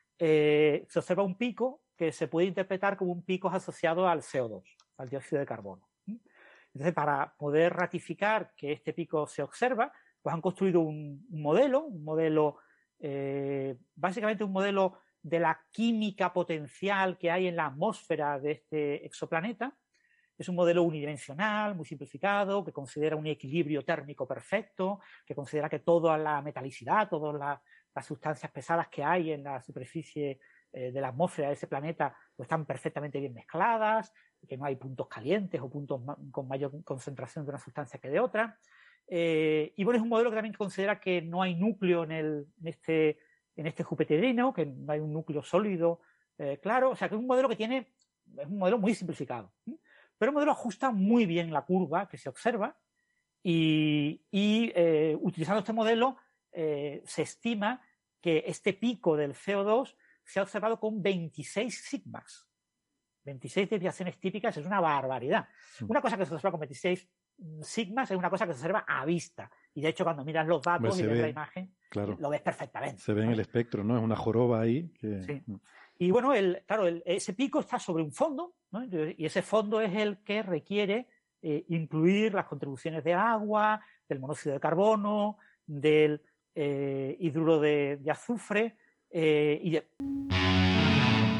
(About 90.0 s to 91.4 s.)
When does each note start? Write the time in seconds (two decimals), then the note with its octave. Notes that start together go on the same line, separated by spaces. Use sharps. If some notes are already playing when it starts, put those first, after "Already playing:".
Already playing: C#4
90.31 F#2
90.75 D#3 A3
90.88 C#3
90.98 B2
91.08 A2